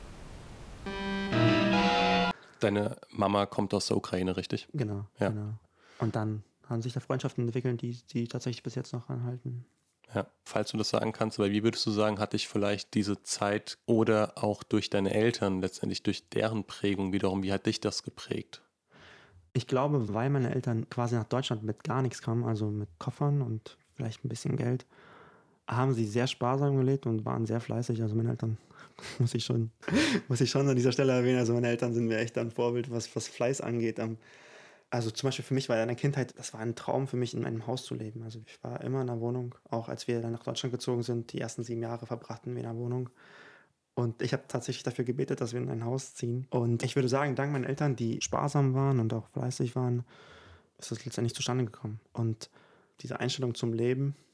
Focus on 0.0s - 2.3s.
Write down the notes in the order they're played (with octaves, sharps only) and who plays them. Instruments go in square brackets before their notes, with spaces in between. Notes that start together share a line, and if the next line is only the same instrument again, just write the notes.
[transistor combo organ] G3
[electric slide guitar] A#2 [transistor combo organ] D#4 E4
[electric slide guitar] G3
[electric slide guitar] F#3 G#5 [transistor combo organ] B4 F5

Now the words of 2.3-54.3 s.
Deine Mama kommt aus der Ukraine, richtig? Genau, ja. genau. Und dann haben sich da Freundschaften entwickelt, die, die tatsächlich bis jetzt noch anhalten. Ja, falls du das sagen kannst, aber wie würdest du sagen, hat dich vielleicht diese Zeit oder auch durch deine Eltern, letztendlich durch deren Prägung wiederum, wie hat dich das geprägt? Ich glaube, weil meine Eltern quasi nach Deutschland mit gar nichts kamen, also mit Koffern und vielleicht ein bisschen Geld, haben sie sehr sparsam gelebt und waren sehr fleißig. Also meine Eltern, muss ich schon, muss ich schon an dieser Stelle erwähnen, also meine Eltern sind mir echt ein Vorbild, was, was Fleiß angeht. Also zum Beispiel für mich war in der Kindheit, das war ein Traum für mich, in einem Haus zu leben. Also ich war immer in einer Wohnung, auch als wir dann nach Deutschland gezogen sind, die ersten sieben Jahre verbrachten wir in einer Wohnung. Und ich habe tatsächlich dafür gebetet, dass wir in ein Haus ziehen. Und ich würde sagen, dank meinen Eltern, die sparsam waren und auch fleißig waren, ist das letztendlich zustande gekommen. Und diese Einstellung zum Leben